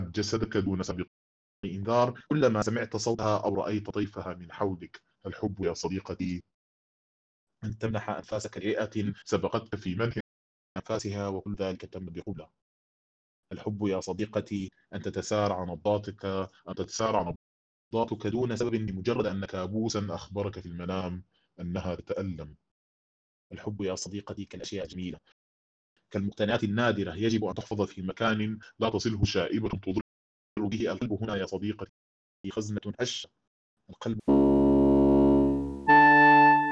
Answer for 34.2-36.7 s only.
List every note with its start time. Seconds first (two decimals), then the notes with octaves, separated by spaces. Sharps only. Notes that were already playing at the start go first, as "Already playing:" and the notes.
34.28 C#2
35.88 D3 A5